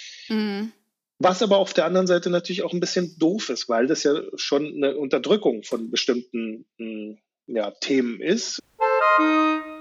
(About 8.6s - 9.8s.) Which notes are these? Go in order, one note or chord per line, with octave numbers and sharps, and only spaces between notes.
A4 C5 A5
D#5 C6 F6
D#4 D#6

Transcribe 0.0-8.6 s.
Mhm. Was aber auf der anderen Seite natürlich auch ein bisschen doof ist, weil das ja schon eine Unterdrückung von bestimmten hm, ja, Themen ist.